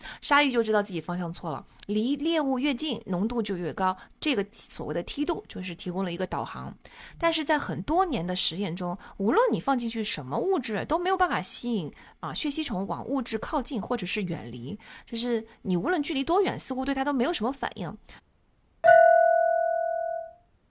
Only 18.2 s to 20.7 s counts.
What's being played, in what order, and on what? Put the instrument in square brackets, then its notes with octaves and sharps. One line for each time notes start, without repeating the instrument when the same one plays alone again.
[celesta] E5 F5 F#6